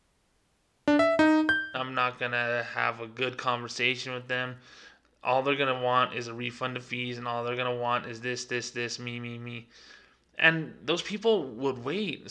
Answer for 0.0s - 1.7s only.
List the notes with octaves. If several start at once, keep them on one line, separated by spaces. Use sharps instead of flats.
D4
E5
D#4
G6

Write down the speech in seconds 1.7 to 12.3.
I'm not going to have a good conversation with them all they're gonna want is a refund of fees, and all they're gonna want is this, this, this, me, me, me. And those people would wait.